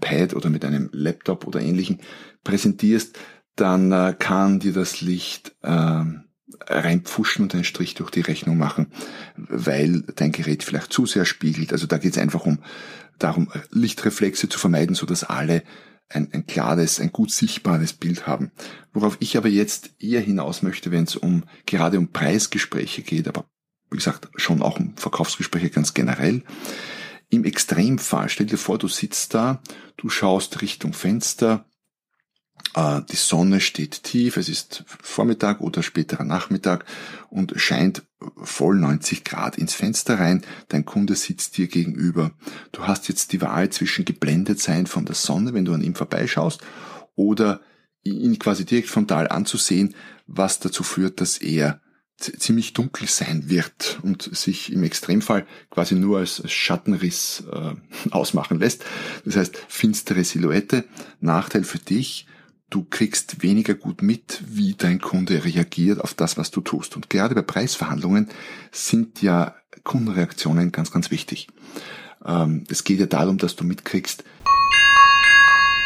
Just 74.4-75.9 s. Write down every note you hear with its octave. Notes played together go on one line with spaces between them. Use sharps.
C#6
G#6 C7 F7
C#6
G#6 C7 F7
C#6